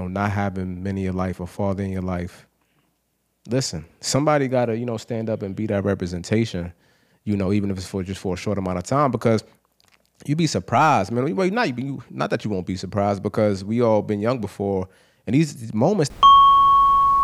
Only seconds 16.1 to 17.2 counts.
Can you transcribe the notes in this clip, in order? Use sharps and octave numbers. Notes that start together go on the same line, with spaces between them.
C#6